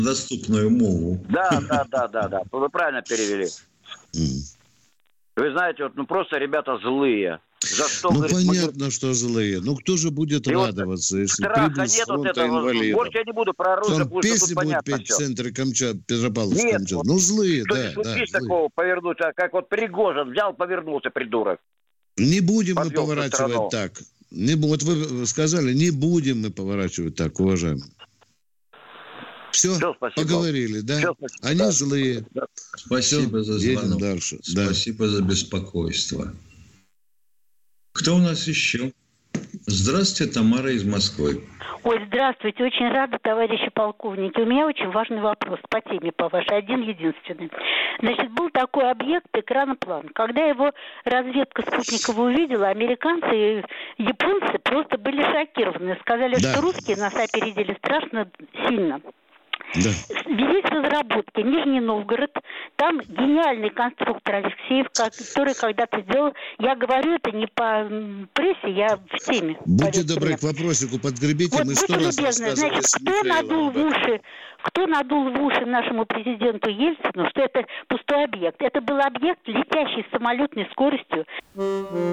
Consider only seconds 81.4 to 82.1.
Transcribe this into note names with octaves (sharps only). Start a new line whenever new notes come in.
G3
F3